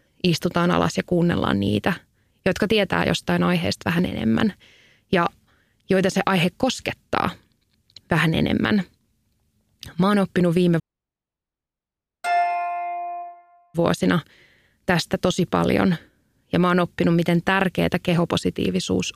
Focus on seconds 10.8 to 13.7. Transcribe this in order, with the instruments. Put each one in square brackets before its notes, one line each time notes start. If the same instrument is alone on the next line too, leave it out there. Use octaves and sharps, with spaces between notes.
[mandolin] F4 A5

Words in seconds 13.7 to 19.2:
vuosina tästä tosi paljon ja mä oon oppinut, miten tärkeää kehopositiivisuus